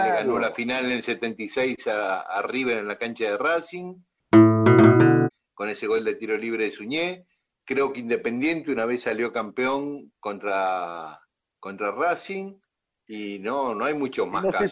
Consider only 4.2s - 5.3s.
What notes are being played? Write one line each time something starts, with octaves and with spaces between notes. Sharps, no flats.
A2
B2
A2
B2
D3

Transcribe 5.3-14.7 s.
con ese gol de tiro libre de Suñé. Creo que Independiente una vez salió campeón contra, contra Racing y no, no hay muchos más no sé casos.